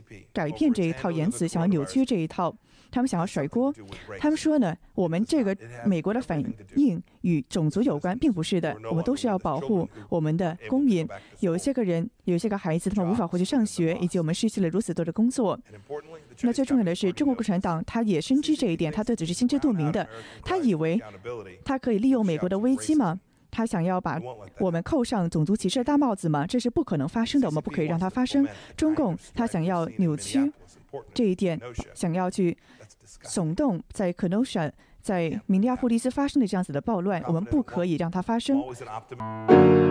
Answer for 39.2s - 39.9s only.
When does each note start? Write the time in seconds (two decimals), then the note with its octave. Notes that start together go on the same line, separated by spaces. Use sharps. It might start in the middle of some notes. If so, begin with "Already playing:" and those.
Already playing: A2
39.48 F#2 D3 F#3 A#3 F#4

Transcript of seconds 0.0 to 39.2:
改变这一套言辞，想要扭曲这一套，他们想要甩锅。他们说呢，我们这个美国的反应与种族有关，并不是的，我们都是要保护我们的公民。有一些个人，有一些个孩子，他们无法回去上学，以及我们失去了如此多的工作。那最重要的是，中国共产党他也深知这一点，他对此是心知肚明的。他以为他可以利用美国的危机吗？他想要把我们扣上种族歧视的大帽子吗？这是不可能发生的，我们不可以让它发生。中共他想要扭曲这一点，想要去 耸动在 Kenosha、在明尼阿波利斯发生的这样子的暴乱，我们不可以让它发生。